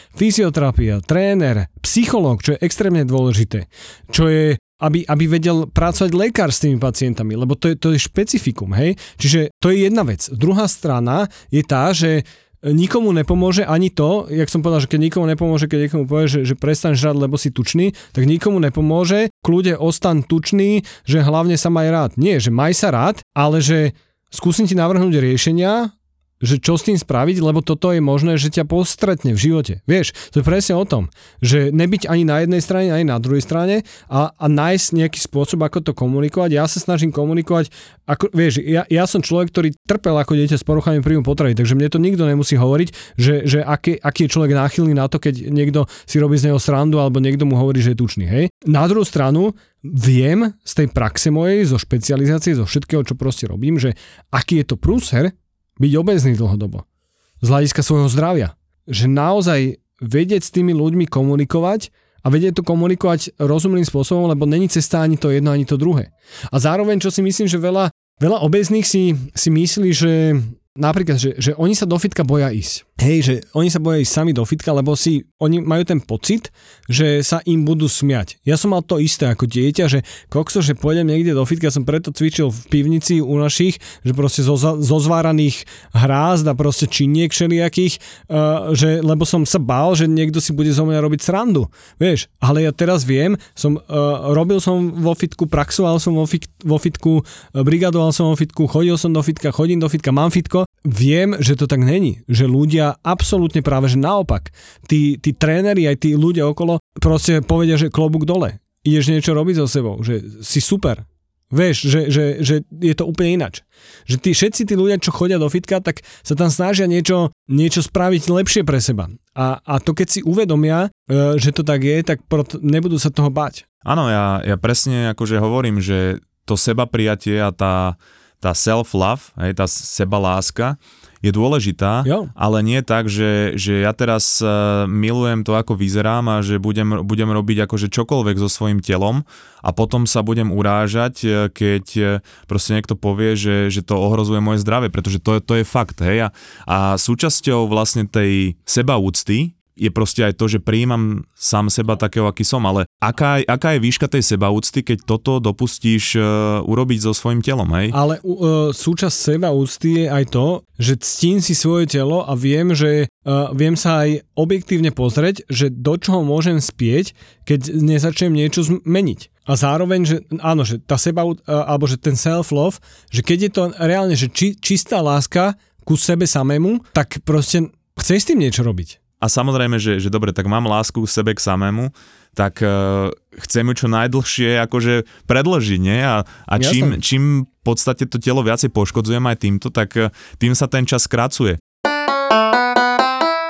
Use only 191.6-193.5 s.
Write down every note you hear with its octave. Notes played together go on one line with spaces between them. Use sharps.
D4
C#4
A3
B3
B3
C4
E4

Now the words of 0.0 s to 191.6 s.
fyzioterapia, tréner, psychológ, čo je extrémne dôležité, čo je aby, aby vedel pracovať lekár s tými pacientami, lebo to je, to je špecifikum, hej? Čiže to je jedna vec. Druhá strana je tá, že nikomu nepomôže ani to, jak som povedal, že keď nikomu nepomôže, keď niekomu povie, že, že prestaň žrať, lebo si tučný, tak nikomu nepomôže, kľude ostan tučný, že hlavne sa maj rád. Nie, že maj sa rád, ale že skúsim ti navrhnúť riešenia, že čo s tým spraviť, lebo toto je možné, že ťa postretne v živote. Vieš, to je presne o tom, že nebyť ani na jednej strane, ani na druhej strane a, a nájsť nejaký spôsob, ako to komunikovať. Ja sa snažím komunikovať, ako, vieš, ja, ja som človek, ktorý trpel ako dieťa s poruchami príjmu potravy, takže mne to nikto nemusí hovoriť, že, že aký, aký je človek náchylný na to, keď niekto si robí z neho srandu alebo niekto mu hovorí, že je tučný. Hej? Na druhú stranu, viem z tej praxe mojej, zo špecializácie, zo všetkého, čo proste robím, že aký je to prúser, byť obezný dlhodobo. Z hľadiska svojho zdravia. Že naozaj vedieť s tými ľuďmi komunikovať a vedieť to komunikovať rozumným spôsobom, lebo není cesta ani to jedno, ani to druhé. A zároveň, čo si myslím, že veľa, veľa obezných si, si myslí, že napríklad, že, že oni sa do fitka boja ísť. Hej, že oni sa boja ísť sami do fitka, lebo si, oni majú ten pocit, že sa im budú smiať. Ja som mal to isté ako dieťa, že kokso, že pôjdem niekde do fitka, som preto cvičil v pivnici u našich, že proste zo, zo zváraných hrázd a proste činiek všelijakých, uh, že, lebo som sa bál, že niekto si bude zo mňa robiť srandu. Vieš, ale ja teraz viem, som, uh, robil som vo fitku, praxoval som vo, fit, vo fitku, brigadoval som vo fitku, chodil som do fitka, chodím do fitka, mám fitko, viem, že to tak není, že ľudia absolútne práve, že naopak. Tí, tí tréneri, aj tí ľudia okolo proste povedia, že klobúk dole. Ideš niečo robiť so sebou, že si super. Vieš, že, že, že je to úplne inač. Že tí, všetci tí ľudia, čo chodia do fitka, tak sa tam snažia niečo, niečo spraviť lepšie pre seba. A, a to keď si uvedomia, e, že to tak je, tak proto nebudú sa toho bať. Áno, ja, ja presne akože hovorím, že to seba prijatie a tá, tá self-love, hej, tá seba láska je dôležitá, jo. ale nie tak, že, že ja teraz uh, milujem to, ako vyzerám a že budem, budem robiť akože čokoľvek so svojím telom a potom sa budem urážať, e, keď e, proste niekto povie, že, že to ohrozuje moje zdravie, pretože to, to je fakt. Hej? A, a súčasťou vlastne tej sebaúcty je proste aj to, že prijímam sám seba takého, aký som, ale aká, aká je výška tej sebaúcty, keď toto dopustíš uh, urobiť so svojím telom, hej? Ale uh, súčasť sebaúcty je aj to, že ctím si svoje telo a viem, že uh, viem sa aj objektívne pozrieť, že do čoho môžem spieť, keď nezačnem niečo zmeniť. A zároveň, že áno, že tá seba, alebo že ten self-love, že keď je to reálne, že či, čistá láska ku sebe samému, tak proste chceš s tým niečo robiť. A samozrejme, že, že dobre, tak mám lásku k sebe k samému, tak uh, chcem ju čo najdlhšie akože predlžiť, nie? A, a čím, čím v podstate to telo viacej poškodzujem aj týmto, tak uh, tým sa ten čas skracuje.